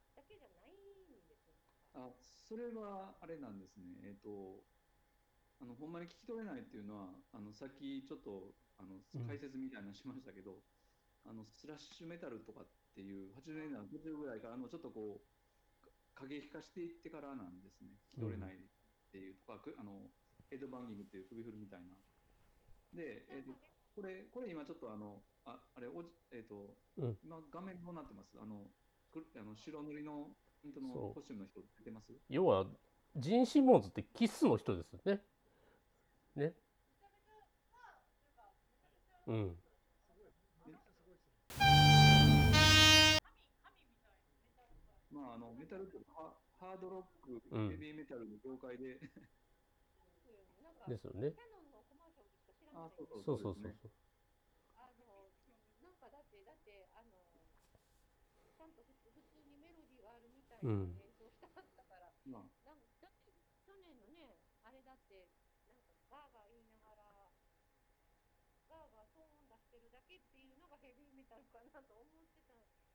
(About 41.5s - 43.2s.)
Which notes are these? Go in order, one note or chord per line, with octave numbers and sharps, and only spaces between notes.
G1 D2 G5
D#4